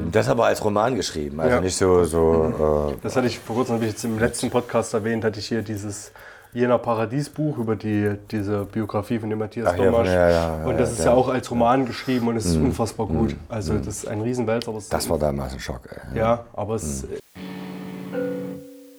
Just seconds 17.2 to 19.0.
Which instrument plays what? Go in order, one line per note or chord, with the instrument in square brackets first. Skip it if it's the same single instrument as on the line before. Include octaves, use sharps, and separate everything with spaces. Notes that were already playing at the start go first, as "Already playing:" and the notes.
[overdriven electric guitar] F#2 D3
[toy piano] C#4 B4 C5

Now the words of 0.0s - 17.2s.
Das aber als Roman geschrieben, also Ja. nicht so, so Das hatte ich vor kurzem, habe ich jetzt im letzten Podcast erwähnt, hatte ich hier dieses Jena Paradies-Buch über die, diese Biografie von dem Matthias Ach ja, Domasch. ja, ja, und ja, das ist ja. auch als Roman geschrieben und es ist unfassbar gut. Also das ist ein Riesenwälzer. das war damals ein Schock. Ey. Ja, aber es,